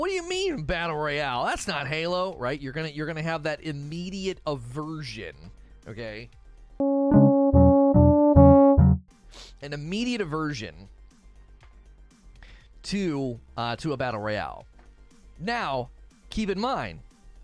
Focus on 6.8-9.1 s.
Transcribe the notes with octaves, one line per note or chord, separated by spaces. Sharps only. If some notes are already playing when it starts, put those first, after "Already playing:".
Already playing: C#4
C#3 G#3 C#4 D4
E2 B2 F#3 C#4
E2 B2 F#3 D4
E2 C#3 F#3 C#4
E2 C#3 F#3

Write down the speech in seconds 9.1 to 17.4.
An immediate aversion to uh, to a battle royale. Now, keep in mind,